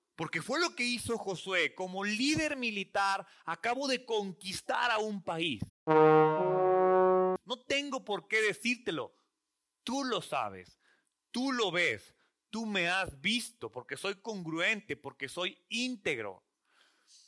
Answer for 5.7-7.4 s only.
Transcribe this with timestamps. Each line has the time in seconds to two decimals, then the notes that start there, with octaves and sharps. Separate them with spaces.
5.88 D#3
6.39 F#3